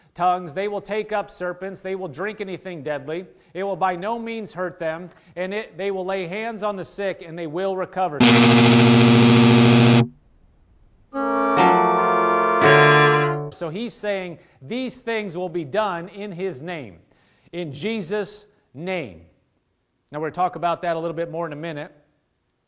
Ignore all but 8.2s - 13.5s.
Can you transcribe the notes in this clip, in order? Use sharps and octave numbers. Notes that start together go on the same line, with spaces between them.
B2 A#3
A3 C#4 A#4 D6
F3 F#3 F#4
F4
D3 E4 F#4 C#5